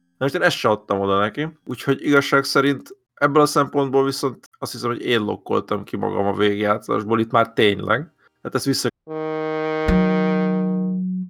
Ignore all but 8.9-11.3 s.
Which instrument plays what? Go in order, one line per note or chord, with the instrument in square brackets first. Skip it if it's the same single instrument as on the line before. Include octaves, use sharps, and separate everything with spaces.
[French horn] D#3
[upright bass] F#3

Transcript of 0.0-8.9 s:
Na most én ezt se adtam oda neki, úgyhogy igazság szerint ebből a szempontból viszont azt hiszem, hogy én lokkoltam ki magam a végjátszásból, itt már tényleg, hát ezt vissza